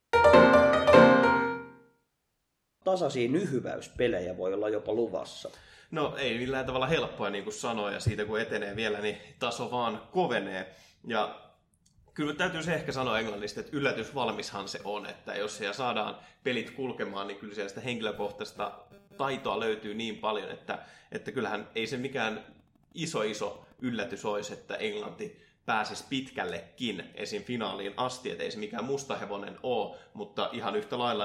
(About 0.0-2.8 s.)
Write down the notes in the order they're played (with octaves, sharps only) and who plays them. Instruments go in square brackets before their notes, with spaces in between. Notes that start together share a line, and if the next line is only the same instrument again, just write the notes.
[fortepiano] A#4
D5
C3 F3 A#3 C5
D5
D#5
D5
C3 F3 A#3 C5
A#4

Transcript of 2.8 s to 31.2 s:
tasaisia nyhyväyspelejä voi olla jopa luvassa. No ei millään tavalla helppoa niin kuin sanoa, ja siitä kun etenee vielä, niin taso vaan kovenee. Ja kyllä täytyy se ehkä sanoa englannista, että yllätysvalmishan se on, että jos siellä saadaan pelit kulkemaan, niin kyllä siellä sitä henkilökohtaista taitoa löytyy niin paljon, että, että kyllähän ei se mikään iso iso yllätys olisi, että Englanti pääsisi pitkällekin esim. finaaliin asti, että ei se mikään musta hevonen ole, mutta ihan yhtä lailla